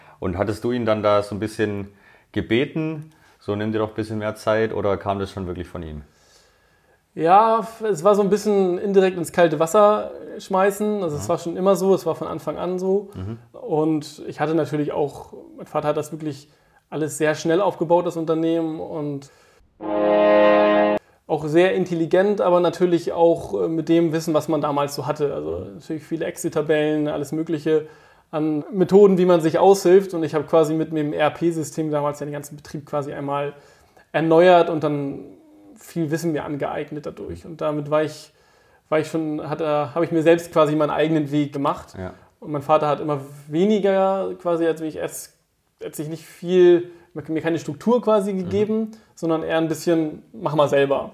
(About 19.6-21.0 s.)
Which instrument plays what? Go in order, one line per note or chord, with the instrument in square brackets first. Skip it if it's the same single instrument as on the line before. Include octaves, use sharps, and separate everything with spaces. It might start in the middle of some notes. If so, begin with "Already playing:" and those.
[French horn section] G#2 F3 G#3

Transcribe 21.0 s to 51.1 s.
auch sehr intelligent, aber natürlich auch äh, mit dem Wissen, was man damals so hatte. Also natürlich viele Exit-Tabellen, alles Mögliche an Methoden, wie man sich aushilft. Und ich habe quasi mit dem ERP-System damals den ganzen Betrieb quasi einmal erneuert und dann viel Wissen mir angeeignet dadurch. Und damit war ich war ich schon, habe ich mir selbst quasi meinen eigenen Weg gemacht. Ja. Und mein Vater hat immer weniger quasi, als ich erst, hat sich nicht viel, mir keine Struktur quasi gegeben, mhm. sondern eher ein bisschen, mach mal selber.